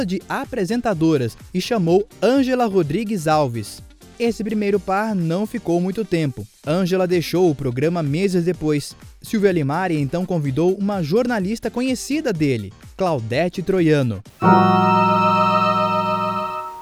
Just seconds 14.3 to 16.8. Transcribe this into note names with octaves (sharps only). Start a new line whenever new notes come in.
A2 F3 G3 F#4 A#4 D#5 E6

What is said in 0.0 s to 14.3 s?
de apresentadoras e chamou Ângela Rodrigues Alves. Esse primeiro par não ficou muito tempo. Ângela deixou o programa meses depois. Silvia Limari então convidou uma jornalista conhecida dele, Claudete Troiano.